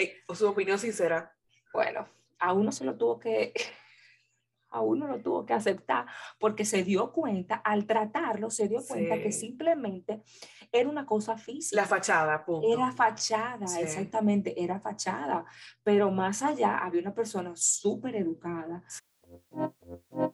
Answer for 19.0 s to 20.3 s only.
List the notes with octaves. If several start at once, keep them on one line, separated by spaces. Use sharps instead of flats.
F2
C3 F3 C4 D#4
F2
C3 F3 C4 D#4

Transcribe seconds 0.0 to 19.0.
o su opinión sincera. Bueno, a uno se lo tuvo que, a uno lo tuvo que aceptar porque se dio cuenta, al tratarlo, se dio cuenta que simplemente era una cosa física. La fachada, punto. Era fachada, exactamente, era fachada. Pero más allá había una persona súper educada,